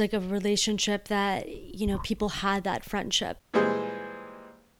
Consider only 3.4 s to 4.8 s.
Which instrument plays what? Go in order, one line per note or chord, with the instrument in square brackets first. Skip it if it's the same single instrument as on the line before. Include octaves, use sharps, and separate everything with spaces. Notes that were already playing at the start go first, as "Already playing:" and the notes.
[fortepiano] A#2 E3 G3 G#3 G#4 C5